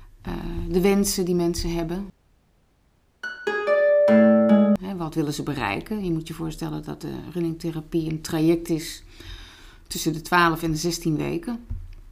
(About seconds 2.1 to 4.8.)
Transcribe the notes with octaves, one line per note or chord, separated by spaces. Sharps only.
F#6
G#4
D5
A2
G#3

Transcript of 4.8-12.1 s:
Hè, wat willen ze bereiken? Je moet je voorstellen dat de runningtherapie een traject is tussen de 12 en de 16 weken.